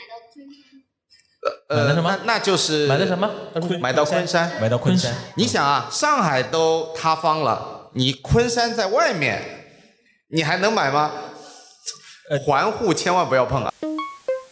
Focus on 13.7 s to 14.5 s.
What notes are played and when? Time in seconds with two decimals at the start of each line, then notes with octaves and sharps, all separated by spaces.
13.83 D#4
13.98 C#6
14.28 C5